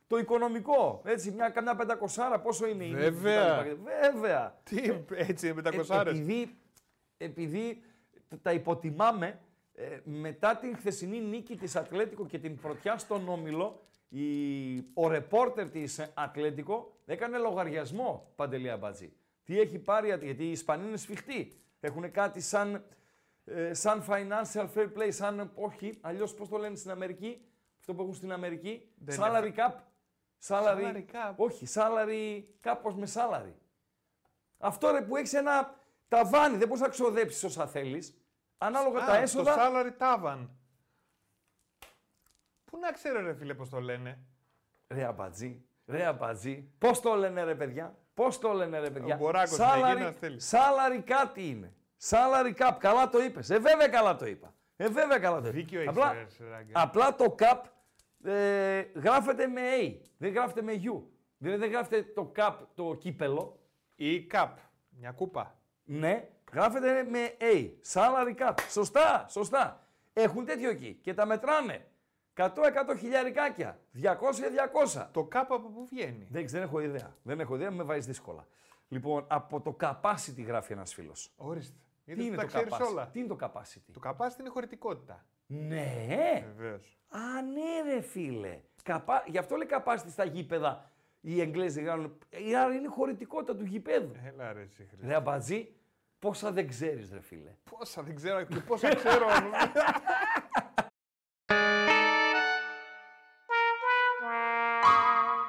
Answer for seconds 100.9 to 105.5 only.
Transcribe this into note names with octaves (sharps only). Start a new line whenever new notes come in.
G#3 D5
D#4 A4
F#5
A#4
B4
A#3
B5 C#6 D#6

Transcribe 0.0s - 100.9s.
Το οικονομικό, έτσι, μια καμιά πεντακοσάρα, πόσο είναι η Βέβαια. Βέβαια. Τι, έτσι είναι με τα Ε, κοσάρες. επειδή, επειδή τα- τα υποτιμάμε, ε, μετά την χθεσινή νίκη της Ατλέτικο και την πρωτιά στον Όμιλο, η, ο ρεπόρτερ της Ατλέτικο έκανε λογαριασμό, Παντελή Αμπατζή. Τι έχει πάρει, γιατί οι Ισπανοί είναι σφιχτοί. Έχουν κάτι σαν, ε, σαν financial fair play, σαν, όχι, αλλιώς πώς το λένε στην Αμερική, αυτό που έχουν στην Αμερική, Δεν salary cap. Salary, Salary cap. Όχι, salary, κάπως με salary. Αυτό ρε που έχεις ένα ταβάνι, δεν μπορείς να ξοδέψεις όσα θέλεις. Ανάλογα τα Α, έσοδα. Το salary tavan. Πού να ξέρω ρε φίλε πώς το λένε; Ρε αμπατζή, ρε αμπατζή. Πώς το λένε ρε παιδιά, πώς το λένε ρε παιδιά; Ο Μποράκος είναι salary, εκείνος, θέλει. salary κάτι είναι. Salary cap, καλά το είπες. Ε, βέβαια καλά το είπα. Ε, βέβαια καλά το είπα. Δίκιο έχεις, απλά, ρε, Σεράγκα. απλά το cap ε, γράφεται με A, δεν γράφεται με U. Δηλαδή δεν γράφεται το cap το κύπελο, Ή cup. Μια κούπα. Ναι, γράφεται με A. Salary cap. Σωστά, σωστά. Έχουν τέτοιο εκεί και τα μετράνε. 100-100 χιλιαρικάκια. 200-200. Το cup από πού βγαίνει; Δεν, δεν έχω ιδέα. Δεν έχω ιδέα, με βάζεις δύσκολα. Λοιπόν, από το capacity γράφει ένας φίλος. Ορίστε. Τι Είδες είναι που το τα ξέρεις capacity; όλα. Τι είναι το capacity; Το capacity είναι χωρητικότητα. Ναι. Βεβαίως. Α, ναι, ρε φίλε. Καπά... Γι' αυτό λέει capacity στα γήπεδα. Οι Εγγλέζοι γράφουν. Ε, Άρα είναι η χωρητικότητα του γηπέδου. Έλα ρε εσύ Χρήστο. Ρε αμπατζή, πόσα δεν ξέρεις, ρε φίλε. Πόσα δεν ξέρω και πόσα ξέρω.